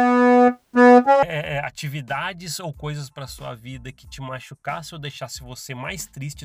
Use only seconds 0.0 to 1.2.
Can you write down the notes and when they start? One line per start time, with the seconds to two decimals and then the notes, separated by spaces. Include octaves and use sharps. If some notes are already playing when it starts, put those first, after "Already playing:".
Already playing: B3
0.76 B3
1.06 C#4